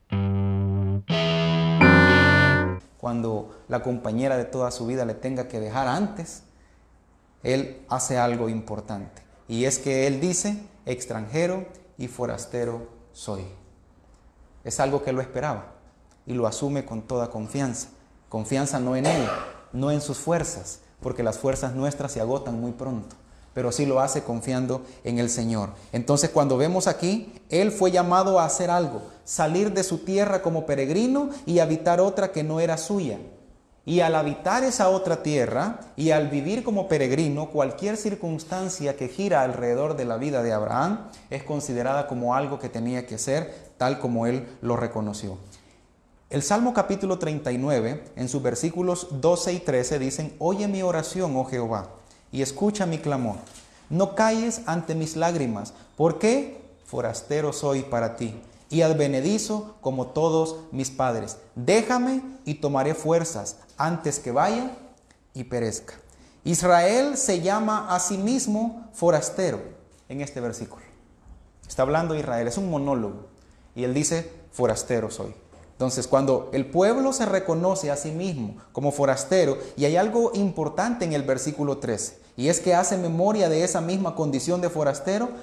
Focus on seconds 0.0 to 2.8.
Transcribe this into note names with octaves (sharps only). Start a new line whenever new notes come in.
G2
E3 G#4 E5
F#2 C4 D4 D7
C#3 F#4